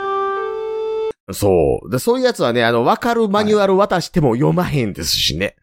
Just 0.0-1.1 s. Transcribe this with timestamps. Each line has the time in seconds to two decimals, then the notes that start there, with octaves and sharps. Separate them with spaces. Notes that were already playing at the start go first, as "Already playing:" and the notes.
Already playing: G4
0.37 A4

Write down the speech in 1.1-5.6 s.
そう。で、そういうやつはね、あの、わかるマニュアル渡しても読まへんですしね。